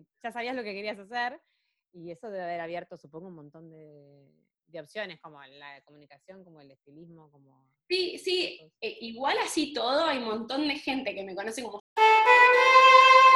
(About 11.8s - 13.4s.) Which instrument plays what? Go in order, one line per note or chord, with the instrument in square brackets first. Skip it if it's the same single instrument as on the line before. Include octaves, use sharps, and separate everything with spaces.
[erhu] A4
B4
C5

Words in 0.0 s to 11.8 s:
ya sabías lo que querías hacer, y eso debe haber abierto, supongo, un montón de, de opciones, como la comunicación, como el estilismo, como... Sí, sí, e, igual así todo, hay un montón de gente que me conoce, como